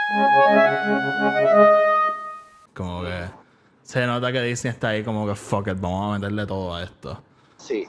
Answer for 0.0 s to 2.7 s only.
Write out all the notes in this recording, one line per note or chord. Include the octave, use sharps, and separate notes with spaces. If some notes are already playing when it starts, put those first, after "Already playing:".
Already playing: G#5
G#3 C#4
C#3
C#5
G#3 C#4 D#5
E5
C#3 F#5
G#3 C#4
C#3
G#3 C#4
C#3 D#5
E5
G#3 D#5